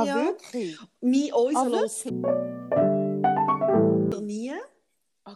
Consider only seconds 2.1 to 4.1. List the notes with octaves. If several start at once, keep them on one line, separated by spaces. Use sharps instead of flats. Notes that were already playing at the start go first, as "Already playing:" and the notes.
Already playing: B2 F#3 A3
C#5
D5
D5
D3 G3 E5
F#5
A5
C#6
E5
G4
A2 E3 G3 A4